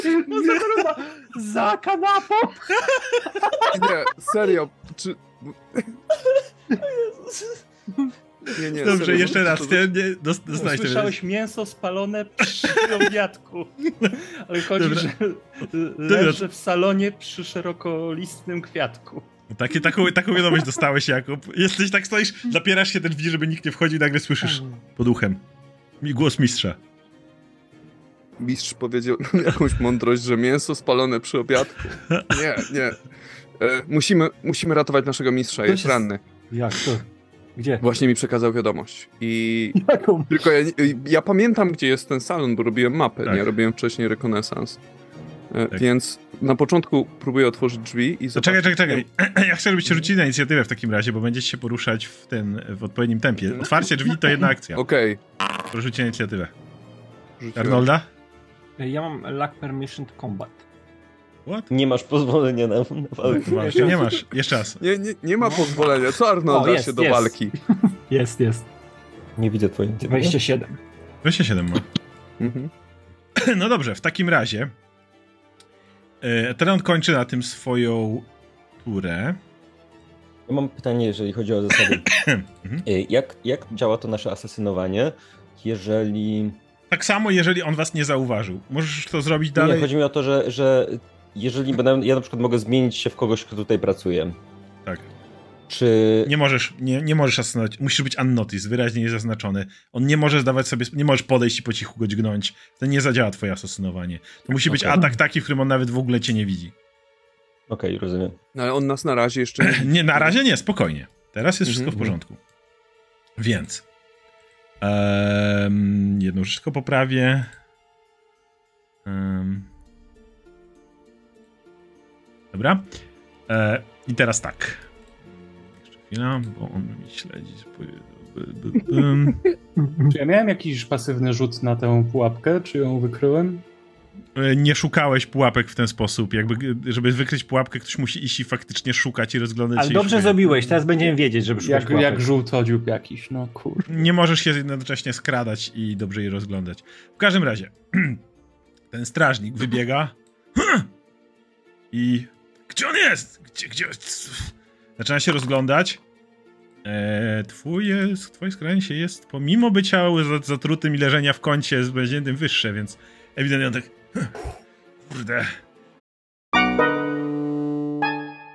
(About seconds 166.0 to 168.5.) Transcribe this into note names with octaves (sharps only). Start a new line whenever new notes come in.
B1 F#5 A#5 D6
D3 A#4 B4 D#5
G#5 A5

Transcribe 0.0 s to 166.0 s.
Za kanapą! Nie, serio. Czy... Nie, nie, Dobrze, serio, jeszcze raz. to- Nie, nie, dos. Usłyszałeś mięso spalone przy obiadku. Ale chodzi, Dobra. że leży w salonie przy szerokolistnym kwiatku. Takie, taką, taką wiadomość dostałeś, Jakub. Jesteś tak, stoisz, zapierasz się te drzwi, żeby nikt nie wchodził i nagle słyszysz pod uchem. Głos mistrza. Mistrz powiedział jakąś mądrość, że mięso spalone przy obiadku. Nie, nie. E, musimy, musimy ratować naszego mistrza, jest się- ranny. Jak to? Gdzie? Właśnie mi przekazał wiadomość. I Jaką? tylko ja, ja pamiętam, gdzie jest ten salon, bo robiłem mapę, Tak. nie robiłem wcześniej rekonesans. E, Tak. Więc na początku próbuję otworzyć drzwi i zobaczyć... czekaj, czekaj, czekaj. Ja chcę, żebyście rzucili na inicjatywę w takim razie, bo będziecie się poruszać w ten, w odpowiednim tempie. Otwarcie drzwi to jedna akcja. Okej. Proszę rzucić na inicjatywę. rzuciłem. Arnolda? Ja mam lack permission to combat. What? Nie masz pozwolenia na, na walkę. Masz, nie masz. Jeszcze raz. Nie, nie, nie ma pozwolenia. Co Arnolda O, jest, się do jest. walki? Jest, jest. Nie widzę twojej inicjatywy. 27. 27 ma. Mhm. No dobrze, w takim razie e, Teron kończy na tym swoją turę. Ja mam pytanie, jeżeli chodzi o zasady. Mhm. Y, jak, jak działa to nasze asesynowanie, jeżeli... Tak samo, jeżeli on was nie zauważył. Możesz to zrobić Nie, dalej. chodzi mi o to, że, że jeżeli będę, ja na przykład mogę zmienić się w kogoś, kto tutaj pracuje. Tak. Czy... Nie możesz, nie, nie możesz asynować. Musisz być unnoticed, wyraźnie jest zaznaczony. On nie może zdawać sobie, nie możesz podejść i po cichu go dźgnąć. To nie zadziała twoje asesynowanie. To musi być atak taki, w którym on nawet w ogóle cię nie widzi. Okej, rozumiem. No, ale on nas na razie jeszcze nie... Na razie nie, spokojnie. Teraz jest wszystko w Mhm. porządku. Więc. em, jedną rzecz tylko poprawię. Em, dobra. E, I teraz tak. Jeszcze chwila, bo on mi śledzi. Czy ja miałem jakiś pasywny rzut na tę pułapkę? Czy ją wykryłem? e, nie szukałeś pułapek w ten sposób. Jakby, żeby wykryć pułapkę, ktoś musi iść i faktycznie szukać i rozglądać Ale się. i dobrze szukać. zrobiłeś, teraz będziemy wiedzieć, żeby szukać Jak, pułapek. jak żółtodziób jakiś, no kur... Nie możesz się jednocześnie skradać i dobrze je rozglądać. W każdym razie, ten strażnik wybiega i... Gdzie on jest? Gdzie, gdzie... Zaczyna się rozglądać. Eee, twój jest, twoje skrajnie się jest, pomimo bycia za- zatrutym i leżenia w kącie, jest bezdziennym wyższe, więc ewidentnie on tak... Kurde.